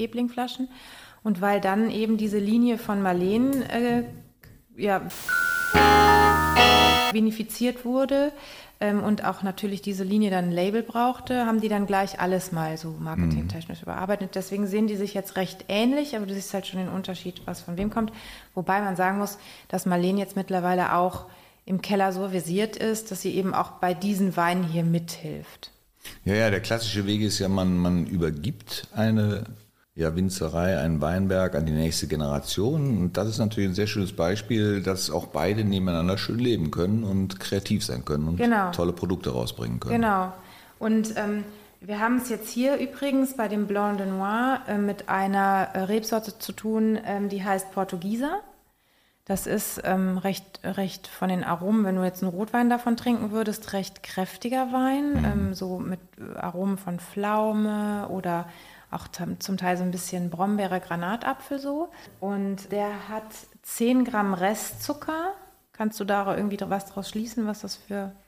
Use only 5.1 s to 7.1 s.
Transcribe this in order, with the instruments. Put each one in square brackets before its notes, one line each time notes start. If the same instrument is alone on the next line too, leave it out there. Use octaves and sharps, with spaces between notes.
[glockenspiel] F6 F#6
[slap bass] D#2 [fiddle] C4 [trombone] G#4
[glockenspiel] A#5 D#6 A6
[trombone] G#2 [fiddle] B3 E5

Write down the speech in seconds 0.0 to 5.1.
Ebling Flaschen. Und weil dann eben diese Linie von Marlene äh, ja,